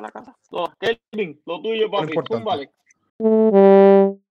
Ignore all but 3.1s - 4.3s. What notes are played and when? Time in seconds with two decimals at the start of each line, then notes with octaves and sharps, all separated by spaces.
3.21 A3
3.52 G3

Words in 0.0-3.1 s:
de la casa. Todo. Kelvin, lo tuyo, papi. Zúmbale.